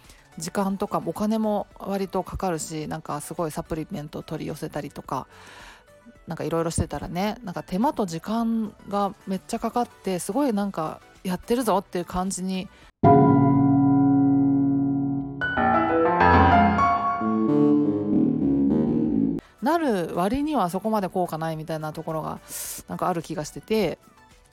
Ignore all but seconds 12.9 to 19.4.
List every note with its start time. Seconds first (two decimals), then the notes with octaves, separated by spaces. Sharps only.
13.03 A#1 C#3 G#4 F5 F#5 B5
15.41 F#6
15.57 A#1
15.74 E4
15.90 B4
16.05 F3
16.20 F2
16.34 C#2
16.52 F5
16.78 C#6
17.21 A2
17.48 D3
17.84 G#2
18.11 D#1
18.40 C#2
18.69 D#2
18.86 A#1
19.11 A1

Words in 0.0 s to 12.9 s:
時間とかお金も割とかかるしなんかすごいサプリメント取り寄せたりとかなんかいろいろしてたらねなんか手間と時間がめっちゃかかってすごいなんかやってるぞっていう感じに